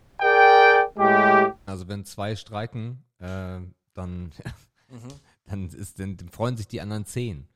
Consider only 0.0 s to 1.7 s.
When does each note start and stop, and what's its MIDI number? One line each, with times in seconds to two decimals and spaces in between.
0.21 0.82 68
0.21 0.82 70
0.21 0.82 74
0.21 0.82 79
0.98 1.45 45
0.98 1.45 56
0.98 1.45 67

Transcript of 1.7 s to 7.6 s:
Also wenn zwei streiken, äh, dann, dann ist, dann freuen sich die anderen zehn.